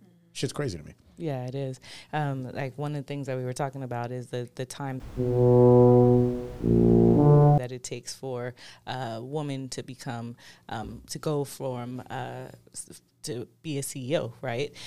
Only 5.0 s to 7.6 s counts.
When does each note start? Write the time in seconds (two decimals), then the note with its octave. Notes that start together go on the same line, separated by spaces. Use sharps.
5.19 B2
6.61 A#1
7.15 D3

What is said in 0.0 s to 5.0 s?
Mm-hmm. Shit's crazy to me. Yeah, it is. Um, like one of the things that we were talking about is the the time